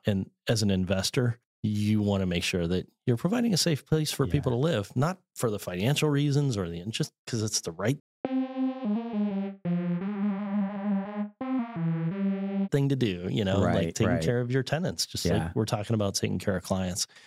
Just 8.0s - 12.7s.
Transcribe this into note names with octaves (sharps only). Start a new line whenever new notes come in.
C4
G#3
A#3
G#3
G3
F3
G3
G#3
G3
G#3
G3
G#3
G3
G#3
G3
G#3
G3
G#3
G3
G#3
C4
A#3
E3
G3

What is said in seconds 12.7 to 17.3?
thing to do, you know, like taking right. care of your tenants, just Yeah. like we're talking about taking care of clients,